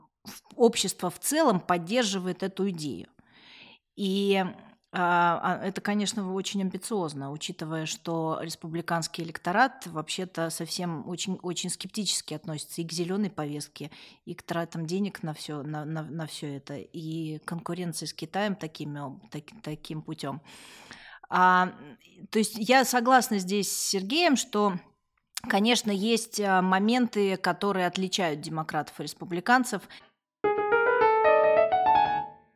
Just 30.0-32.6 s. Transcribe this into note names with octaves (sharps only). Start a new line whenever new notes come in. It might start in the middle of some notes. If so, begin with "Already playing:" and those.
G#4
G#4
A#4
B4
A4
D#5
D5
D#5
E5
F#5
A5
G#5
G#5